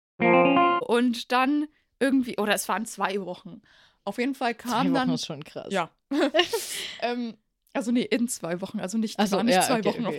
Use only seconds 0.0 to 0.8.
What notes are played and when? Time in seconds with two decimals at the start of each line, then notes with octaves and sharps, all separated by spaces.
0.21 F3 A#3
0.33 C4
0.45 C#4
0.56 F4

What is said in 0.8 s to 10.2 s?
Und dann irgendwie, oder es waren zwei Wochen. Auf jeden Fall Zwei kam Wochen dann. ist schon krass. Ja. ähm, also nee, in zwei Wochen. Also nicht, Ach ich so, war nicht ja, zwei okay, Wochen auf okay.